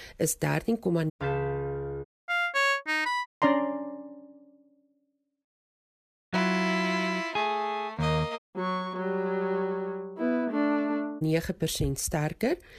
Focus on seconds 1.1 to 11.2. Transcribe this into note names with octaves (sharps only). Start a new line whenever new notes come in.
C#2 F5 A5 G6 B6 E7
F5
C#5
D#4
B5
C#4 D4 D5 A#5 C6
F#3 E4 F4
A3 G#4
D#2 A#3 D#5
F#3 C#6
F#3 G3
B3 E4
A3 D4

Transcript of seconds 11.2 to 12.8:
sterker